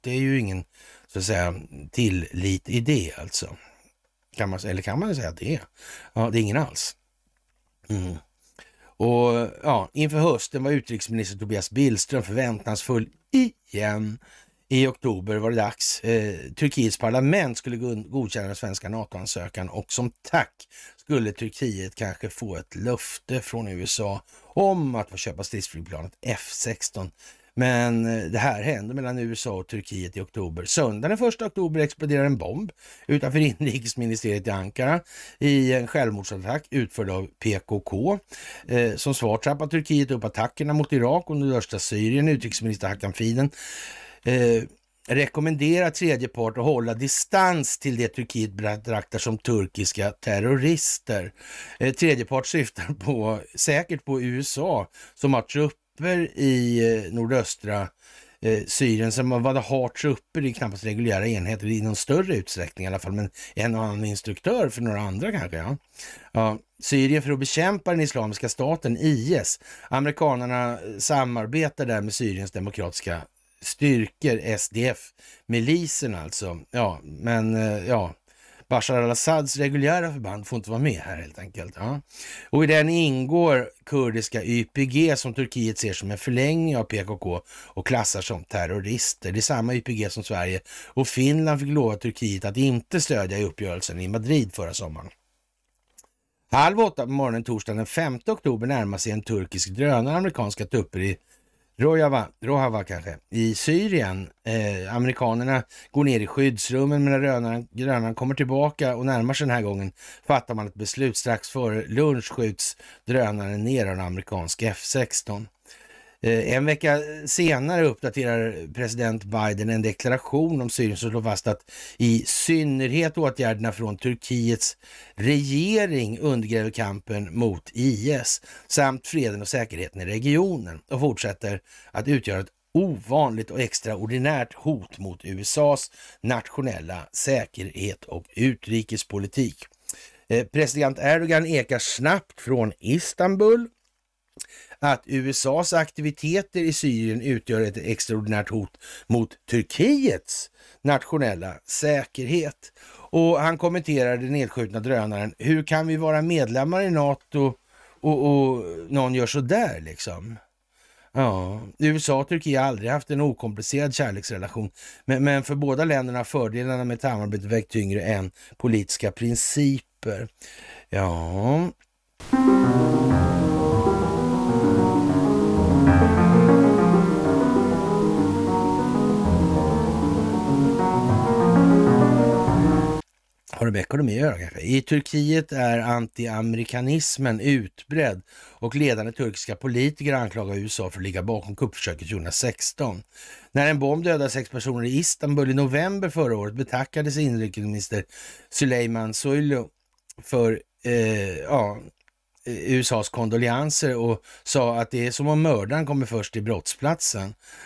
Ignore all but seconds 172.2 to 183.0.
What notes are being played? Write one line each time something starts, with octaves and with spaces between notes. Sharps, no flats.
C4
G3
B2
D#3
C3
F2
F1
D#3
D#2
A2
G3
E3
B3
F#3
A#2
G2
F#3
D3
F#2
G#3
D#3
F1
C#3
F2
A3
F3
A#2
C#4
G#3
F3
G3
D#3
F#2
B3
G3
E3
G#3
D#3
G2
A#3
F#3
D3
B3
G#3
E3
F1
D#3
D#2
A3
E3
G2
A3
F#3
C#3
A#3
F#3
B2
A2
A#3
F3
C#4
G#3
B2
D4
A#3
F#3
A#1
D#3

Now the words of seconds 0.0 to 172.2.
Det är ju ingen, så att säga, tillit i det alltså. Kan man, eller kan man säga att det är? Ja, det är ingen alls. Mm. Och ja, inför hösten var utrikesminister Tobias Billström förväntansfull igen. I oktober var det dags. Eh, Turkiets parlament skulle godkänna den svenska NATO-ansökan och som tack skulle Turkiet kanske få ett löfte från USA om att få köpa stridsflygplanet F16 men eh, det här händer mellan USA och Turkiet i oktober. Söndagen den 1 oktober exploderar en bomb utanför inrikesministeriet i Ankara i en självmordsattack utförd av PKK. Eh, som svar trappar Turkiet upp attackerna mot Irak och nordöstra Syrien. Utrikesminister Hakan Fiden eh, rekommenderar tredje part att hålla distans till det Turkiet betraktar som turkiska terrorister. Eh, tredje part syftar på, säkert på USA som har trupper trupper i eh, nordöstra eh, Syrien som var har trupper, det är knappast reguljära enheter i någon större utsträckning i alla fall, men en och annan instruktör för några andra kanske. Ja. ja. Syrien för att bekämpa den islamiska staten, IS. Amerikanerna eh, samarbetar där med Syriens demokratiska styrkor, SDF, milisen alltså. Ja, men ja, Bashar al-Assads reguljära förband får inte vara med här helt enkelt. Ja. Och i den ingår kurdiska YPG som Turkiet ser som en förlängning av PKK och klassar som terrorister. Det är samma YPG som Sverige och Finland fick lova Turkiet att inte stödja i uppgörelsen i Madrid förra sommaren. Halv åtta på morgonen torsdagen den 5 oktober närmar sig en turkisk drönare amerikanska trupper i Rojava, Rojava kanske, i Syrien. Eh, amerikanerna går ner i skyddsrummen men när drönaren, drönaren kommer tillbaka och närmar sig den här gången fattar man ett beslut. Strax före lunch skjuts drönaren ner av en amerikansk F16. Eh, en vecka senare uppdaterar president Biden en deklaration om Syrien som slår fast att i synnerhet åtgärderna från Turkiets regering undergräver kampen mot IS samt freden och säkerheten i regionen och fortsätter att utgöra ett ovanligt och extraordinärt hot mot USAs nationella säkerhet och utrikespolitik. Eh, president Erdogan ekar snabbt från Istanbul att USAs aktiviteter i Syrien utgör ett extraordinärt hot mot Turkiets nationella säkerhet. Och han kommenterar den nedskjutna drönaren. Hur kan vi vara medlemmar i NATO och, och någon gör så där liksom? Ja, USA och Turkiet har aldrig haft en okomplicerad kärleksrelation, men, men för båda länderna har fördelarna med ett samarbete vägt tyngre än politiska principer. Ja,